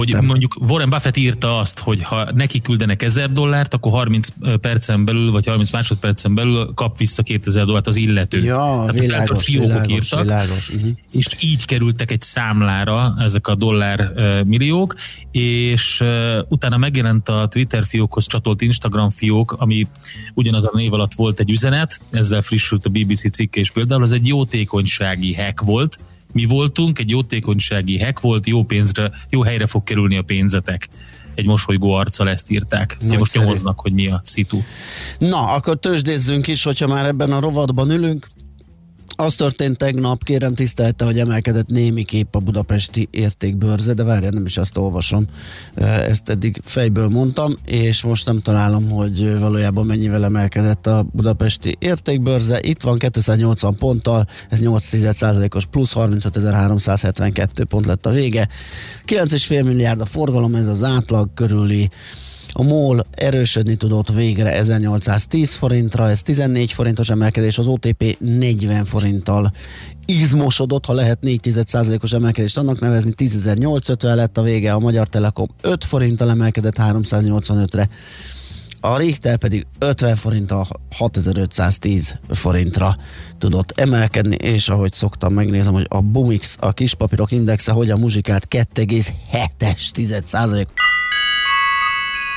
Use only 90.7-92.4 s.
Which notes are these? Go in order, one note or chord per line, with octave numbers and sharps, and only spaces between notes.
D#6 F#6 B6
G#6 C#7 F#7
C#6 G#6 C#7 E7
D#6 G#6 C#7 E7
G#6 D#7 F#7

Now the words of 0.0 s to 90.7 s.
Hogy mondjuk Warren Buffett írta azt, hogy ha neki küldenek 1000 dollárt, akkor 30 percen belül, vagy 30 másodpercen belül kap vissza 2000 dollárt az illető. Ja, Tehát világos, fiókok világos, írtak, világos. Uh-huh. és így kerültek egy számlára ezek a dollár milliók, és utána megjelent a Twitter fiókhoz csatolt Instagram fiók, ami ugyanaz a név alatt volt egy üzenet, ezzel frissült a BBC cikke, és például az egy jótékonysági hack volt, mi voltunk, egy jótékonysági hack volt, jó pénzre, jó helyre fog kerülni a pénzetek egy mosolygó arccal ezt írták. Most nyomoznak, hogy mi a szitu. Na, akkor tőzsdézzünk is, hogyha már ebben a rovatban ülünk. Az történt tegnap, kérem tisztelte, hogy emelkedett némi kép a budapesti értékbörze, de várjál, nem is azt olvasom. Ezt eddig fejből mondtam, és most nem találom, hogy valójában mennyivel emelkedett a budapesti értékbörze. Itt van 280 ponttal, ez 8% os plusz, 35.372 pont lett a vége. 9,5 milliárd a forgalom, ez az átlag körüli a MOL erősödni tudott végre 1810 forintra, ez 14 forintos emelkedés, az OTP 40 forinttal izmosodott, ha lehet 4,1%-os emelkedést annak nevezni, 10.850 lett a vége, a Magyar Telekom 5 forinttal emelkedett 385-re, a Richter pedig 50 forinttal 6510 forintra tudott emelkedni, és ahogy szoktam, megnézem, hogy a Bumix, a kispapírok indexe hogyan muzsikált 2,7